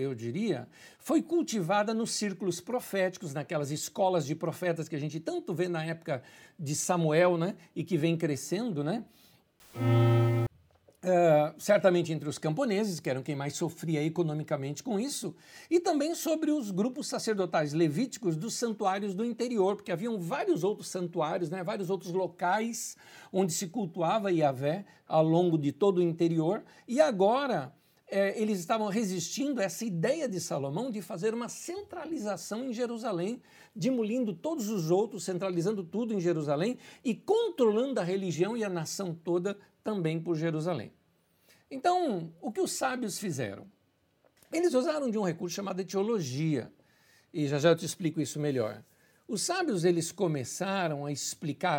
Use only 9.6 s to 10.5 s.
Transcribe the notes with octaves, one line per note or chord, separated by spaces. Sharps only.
A#2 C4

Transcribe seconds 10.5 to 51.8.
Uh, certamente entre os camponeses, que eram quem mais sofria economicamente com isso, e também sobre os grupos sacerdotais levíticos dos santuários do interior, porque haviam vários outros santuários, né, vários outros locais onde se cultuava Yahvé ao longo de todo o interior, e agora é, eles estavam resistindo a essa ideia de Salomão de fazer uma centralização em Jerusalém, demolindo todos os outros, centralizando tudo em Jerusalém e controlando a religião e a nação toda também por Jerusalém. Então, o que os sábios fizeram? Eles usaram de um recurso chamado etiologia, e já já eu te explico isso melhor. Os sábios eles começaram a explicar